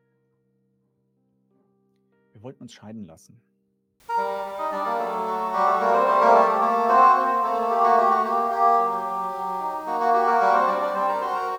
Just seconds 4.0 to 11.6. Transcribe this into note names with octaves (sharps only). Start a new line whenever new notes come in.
A#4 A#5
G3
G3
D#4 D#5
G3 D4 D5
A#3 A#4
F#3 A3 A4
F#4
G3 G4
A3 A4
G3 A#3 A#4
C4 C5
A3 C4 C5
A#3 A#4
A3 A4
G4
A3 A#3 A4
C4 F#4 C5
A#3 C4 C5
A3 A#3 A4
A4
A3 G4
F#4
A3 G4
F#4
A#3 G4
A#3 G4
F#3
F#3
F#3
D#4
A#3 F#4
F#4
F#4 G4
A#3 A#4
G3 A#3 A#4
C4 C5
G3 D4 D5
D4 D5
G3 C4 C5
A#4 A#5
F#4 C5 C6
A#4 A#5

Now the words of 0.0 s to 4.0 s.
Wir wollten uns scheiden lassen.